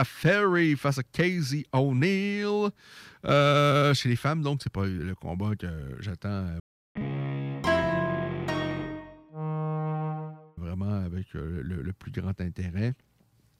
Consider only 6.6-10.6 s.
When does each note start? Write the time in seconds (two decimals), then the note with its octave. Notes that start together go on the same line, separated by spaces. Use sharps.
6.97 C#3 G#3
7.64 F2 E4 A#5 C6
7.82 F#1 F3
8.48 D#4 A#5 C#6
9.32 D#3